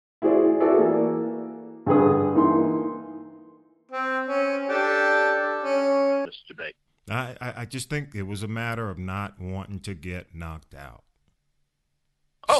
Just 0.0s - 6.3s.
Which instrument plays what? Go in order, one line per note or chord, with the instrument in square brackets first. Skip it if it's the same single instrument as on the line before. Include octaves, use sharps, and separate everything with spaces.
[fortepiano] E4 F#4 G#4 C5 D5
F#4 G#4 A4 B4 D5 E5
E3 A#3
G2 D3 G#4 B4 D#6
E3 A#3 D#4 E4 C6
[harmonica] C4
C#4
D4 G4 A4
C#4